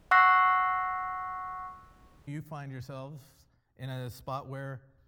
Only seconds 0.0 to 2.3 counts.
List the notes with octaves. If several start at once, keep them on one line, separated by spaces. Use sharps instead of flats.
F#5 C#6 E6 F#6 A#6 C7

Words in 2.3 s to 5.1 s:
you find yourselves in a spot where,